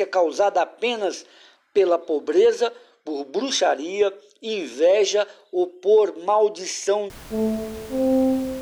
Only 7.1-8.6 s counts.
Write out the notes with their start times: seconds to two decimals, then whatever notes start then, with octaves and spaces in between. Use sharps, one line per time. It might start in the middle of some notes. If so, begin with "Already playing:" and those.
7.31 A3
7.91 C4